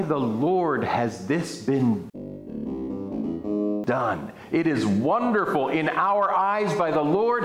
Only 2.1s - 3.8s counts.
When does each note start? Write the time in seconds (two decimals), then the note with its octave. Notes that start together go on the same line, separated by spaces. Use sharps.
2.14 G1
2.46 D1
2.65 C2
2.90 G2
3.10 A1
3.23 E2
3.44 G#2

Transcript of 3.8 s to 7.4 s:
done. It is wonderful in our eyes. By the Lord